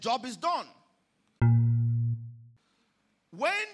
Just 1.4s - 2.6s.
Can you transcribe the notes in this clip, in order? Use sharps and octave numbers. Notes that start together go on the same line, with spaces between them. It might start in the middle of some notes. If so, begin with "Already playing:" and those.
A#2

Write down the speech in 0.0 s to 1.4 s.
job is done.